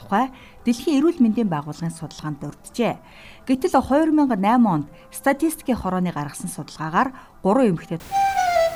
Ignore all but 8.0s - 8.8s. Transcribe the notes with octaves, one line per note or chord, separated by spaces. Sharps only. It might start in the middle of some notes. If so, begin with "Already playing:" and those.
G5
F#5
F5
E5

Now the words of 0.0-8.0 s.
тухай Дэлхийн эрүүл мэндийн байгууллагын судалгаанд дурджээ. Гэтэл 2008 онд статистикийн хорооны гаргасан судалгаагаар 3 эмэгтэй